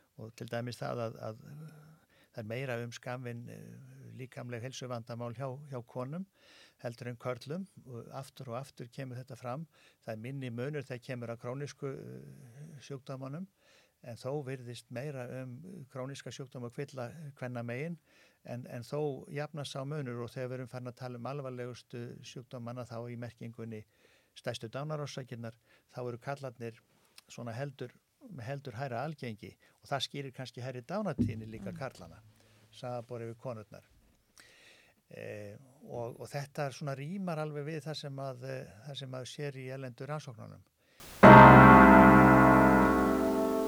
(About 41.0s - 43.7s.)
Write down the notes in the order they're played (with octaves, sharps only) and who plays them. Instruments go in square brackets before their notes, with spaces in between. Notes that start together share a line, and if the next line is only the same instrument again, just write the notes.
[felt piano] C2 G#3 [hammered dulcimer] C3 A3 D#4